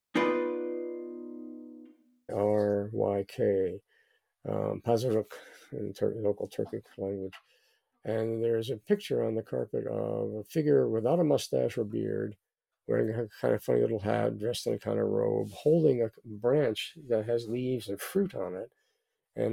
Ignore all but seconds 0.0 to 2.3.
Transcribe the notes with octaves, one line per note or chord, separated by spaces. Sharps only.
B3 D#4 F4 B4 D5